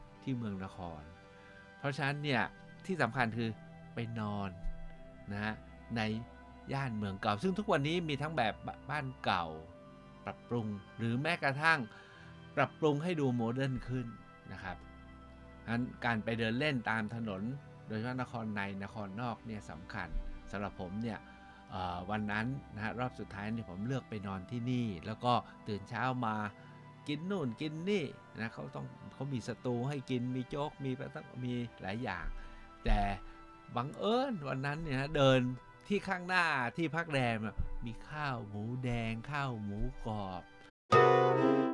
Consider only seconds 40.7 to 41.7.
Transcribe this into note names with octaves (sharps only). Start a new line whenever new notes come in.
C3 F#4 G#4 A#4 B4 D#6
C#3 C4 E4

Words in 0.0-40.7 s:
ที่เมืองนครเพราะฉะนั้นเนี่ยที่สำคัญคือไปนอนนะฮะในย่านเมืองเก่า ซึ่งทุกวันนี้มีทั้งแบบบ้านเก่าปรับปรุงหรือแม้กระทั่งปรับปรุงให้ดูโมเดิร์นขึ้นนะครับนั้นการไปเดินเล่นตามถนนโดยเฉพาะนครในนครนอกเนี่ยสำคัญสำหรับผมเนี่ยวันนั้นนะฮะรอบสุดท้ายเนี่ยผมเลือกไปนอนที่นี่ แล้วก็ตื่นเช้ามากินนู่นกินนี่นะเขาต้องเขามีสตูให้กินมีโจ๊กมีมีหลายอย่างแต่บังเอิญวันนั้นเนี่ยเดินที่ข้างหน้าที่พักแรมมีข้าวหมูแดง ข้าวหมูกรอบ